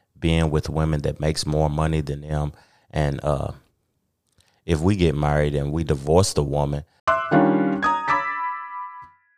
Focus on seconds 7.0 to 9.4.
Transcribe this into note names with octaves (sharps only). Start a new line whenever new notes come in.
E5 C6 D6 E6 F#6
D#3 G3 C#4 D4 F4
A#5 D#6 G#6
B5 D6 E6 A6 B6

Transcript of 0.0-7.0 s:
being with women that makes more money than them. And uh, if we get married and we divorce the woman,